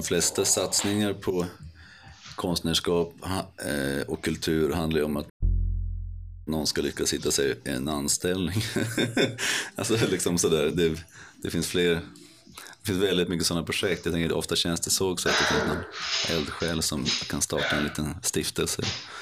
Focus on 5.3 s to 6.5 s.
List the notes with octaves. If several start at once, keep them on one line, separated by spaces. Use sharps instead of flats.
F1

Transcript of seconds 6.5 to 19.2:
någon ska lyckas hitta sig en anställning. alltså liksom sådär, det, det finns fler, det finns väldigt mycket sådana projekt. Jag tänker ofta känns det så också att det finns någon eldsjäl som kan starta en liten stiftelse